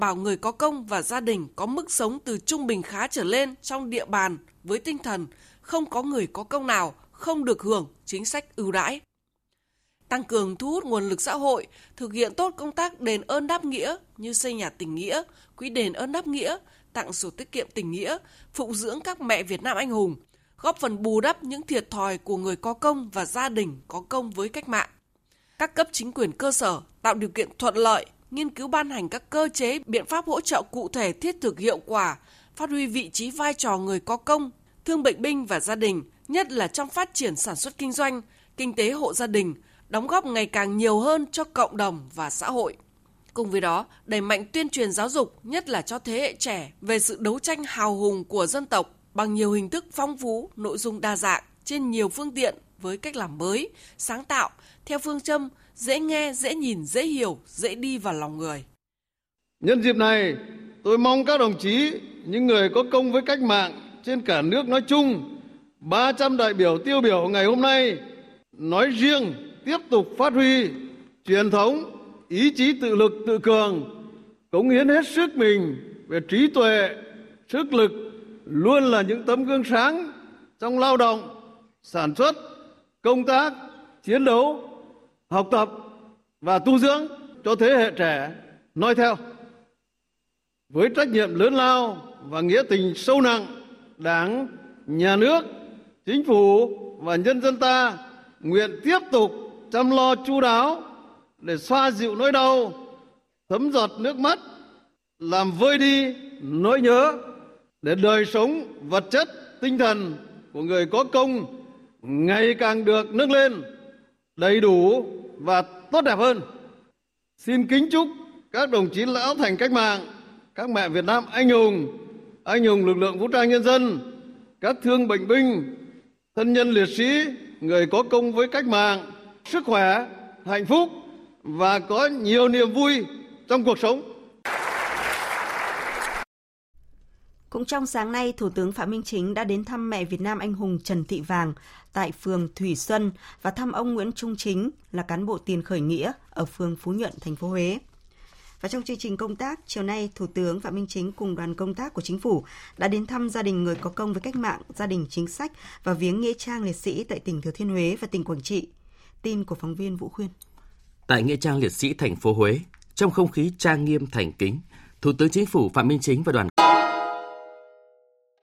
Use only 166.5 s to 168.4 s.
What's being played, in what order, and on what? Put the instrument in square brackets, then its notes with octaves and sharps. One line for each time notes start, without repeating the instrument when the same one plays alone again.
[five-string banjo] G#4 B4 D#5 F5